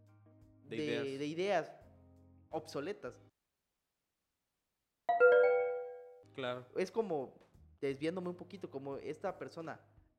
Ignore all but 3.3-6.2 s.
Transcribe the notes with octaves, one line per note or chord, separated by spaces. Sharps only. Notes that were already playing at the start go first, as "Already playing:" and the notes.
F5
B4
D5
G5